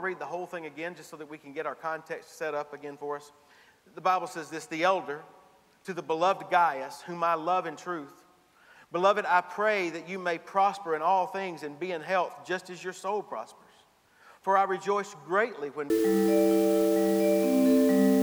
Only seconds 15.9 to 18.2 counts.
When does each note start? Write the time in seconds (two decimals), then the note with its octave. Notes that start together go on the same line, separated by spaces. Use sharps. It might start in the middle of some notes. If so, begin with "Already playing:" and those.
Already playing: E4 A4
16.04 G3
16.28 D5
16.51 E4
16.74 A4
16.96 G3
17.20 D5
17.43 C4
17.66 A4
17.89 G3